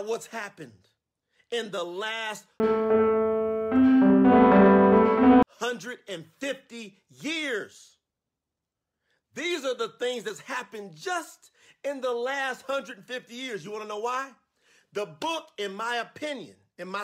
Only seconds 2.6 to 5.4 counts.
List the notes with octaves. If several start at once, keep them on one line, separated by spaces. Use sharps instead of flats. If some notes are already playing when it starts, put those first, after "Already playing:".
Already playing: A3
A3
C4
G3
B3
A3
G3
A3
C4
B3